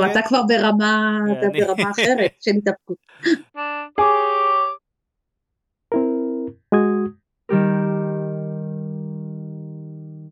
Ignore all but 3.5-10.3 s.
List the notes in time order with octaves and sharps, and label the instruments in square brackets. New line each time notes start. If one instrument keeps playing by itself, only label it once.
[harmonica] D4
[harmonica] G4 C#5 D6 [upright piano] G#4
[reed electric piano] C4 E4 A#4
G#3 F#4 D#6 G#6
[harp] D#3 G3 G4 A#4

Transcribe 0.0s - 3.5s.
אתה כבר ברמה, אתה ברמה אחרת של התאפקות.